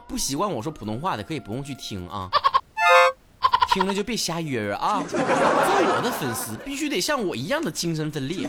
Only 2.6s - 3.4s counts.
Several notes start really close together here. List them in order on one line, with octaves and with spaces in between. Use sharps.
A5 F5 D#6 C5 C#6